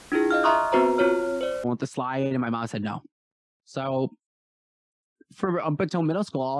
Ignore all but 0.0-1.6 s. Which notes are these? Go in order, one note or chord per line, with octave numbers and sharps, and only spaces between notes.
D4 E4 F4 G#4
D#5 F5 F6
E5 A#5 C6 C#6 D#6 F#6
B3 C4 F#4 B4 C5 A#5
C4 F4 C#5 F6
C5 D5